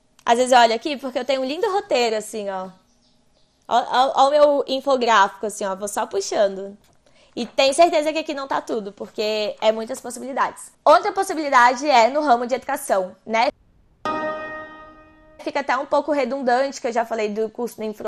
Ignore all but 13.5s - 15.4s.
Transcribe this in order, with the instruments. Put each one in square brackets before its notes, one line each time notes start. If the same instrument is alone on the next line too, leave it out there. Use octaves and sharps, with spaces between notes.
[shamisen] D#4 [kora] D#5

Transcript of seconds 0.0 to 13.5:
Às vezes eu olho aqui porque eu tenho um lindo roteiro, assim, ó Olha o meu infográfico, assim, ó. Vou só puxando. E tenho certeza que aqui não tá tudo, porque é muitas possibilidades. Outra possibilidade é no ramo de educação, né?